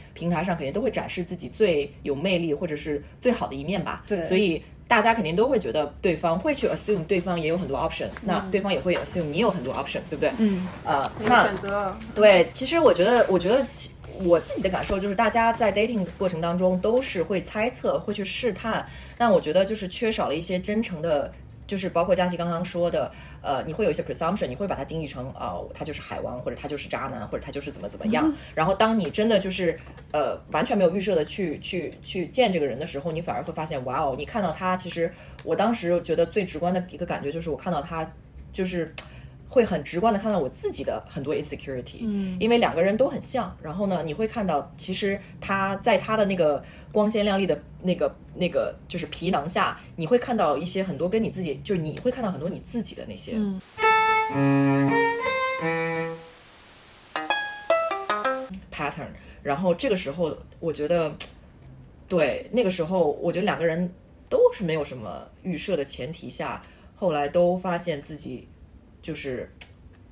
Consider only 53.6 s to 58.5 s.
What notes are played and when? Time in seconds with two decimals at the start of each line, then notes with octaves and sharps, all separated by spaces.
53.79 A4
54.31 C#3
54.91 A#4
55.21 C5
55.62 E3
57.16 D#3
57.30 G#5
57.70 E5
57.91 G4
58.10 G#3
58.25 C4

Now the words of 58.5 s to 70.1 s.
pattern，然后这个时候我觉得，对那个时候我觉得两个人都是没有什么预设的前提下，后来都发现自己就是。